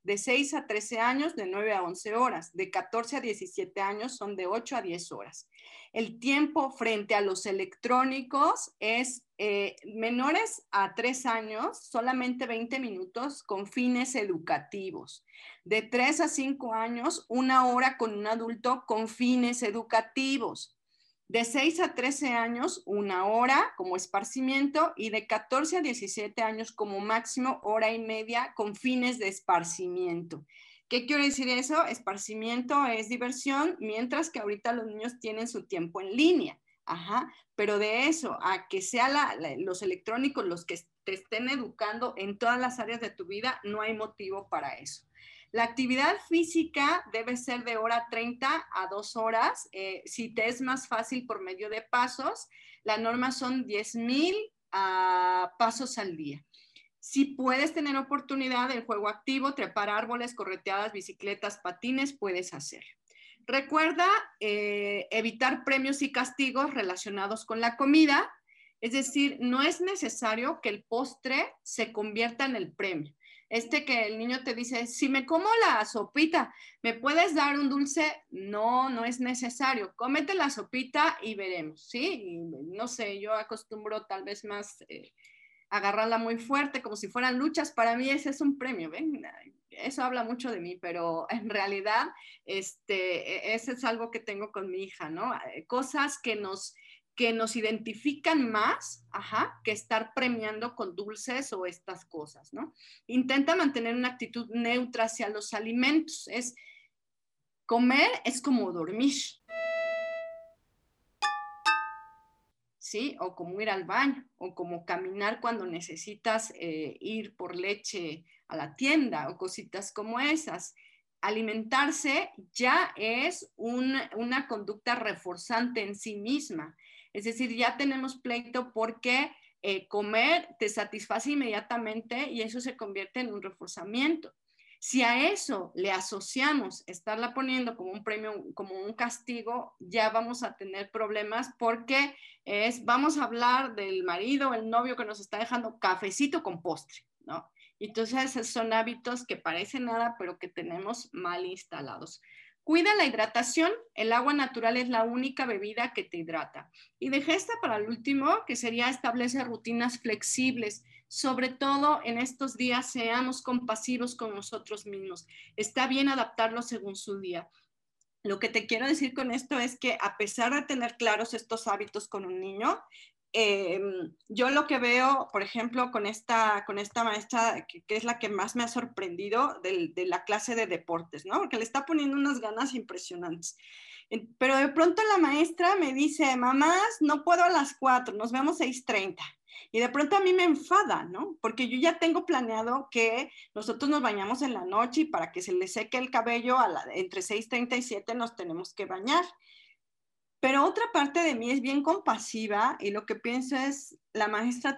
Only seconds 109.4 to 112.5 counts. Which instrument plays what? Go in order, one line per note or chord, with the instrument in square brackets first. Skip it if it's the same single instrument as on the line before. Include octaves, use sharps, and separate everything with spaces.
[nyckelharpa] E5
[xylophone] G#5 D6 A6
A5 D#6 G6 A6 E7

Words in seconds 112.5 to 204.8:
¿sí? O como ir al baño, o como caminar cuando necesitas eh, ir por leche a la tienda, o cositas como esas. alimentarse ya es una conducta reforzante en sí misma. Es decir, ya tenemos pleito porque eh, comer te satisface inmediatamente y eso se convierte en un reforzamiento. Si a eso le asociamos estarla poniendo como un premio, como un castigo, ya vamos a tener problemas porque es, vamos a hablar del marido el novio que nos está dejando cafecito con postre, ¿no? Entonces, son hábitos que parecen nada, pero que tenemos mal instalados. Cuida la hidratación. El agua natural es la única bebida que te hidrata. Y dejé esta para el último, que sería establecer rutinas flexibles. Sobre todo en estos días, seamos compasivos con nosotros mismos. Está bien adaptarlo según su día. Lo que te quiero decir con esto es que a pesar de tener claros estos hábitos con un niño, Em, yo lo que veo, por ejemplo, con esta, con esta maestra, que, es la que más me ha sorprendido de, de, la clase de deportes, ¿no? Porque le está poniendo unas ganas impresionantes. Pero de pronto la maestra me dice, mamás, no puedo a las 4, nos vemos 6.30. Y de pronto a mí me enfada, ¿no? Porque yo ya tengo planeado que nosotros nos bañamos en la noche y para que se le seque el cabello a la, entre 6.30 y 7 nos tenemos que bañar. Pero otra parte de mí es bien compasiva y lo que pienso es, la maestra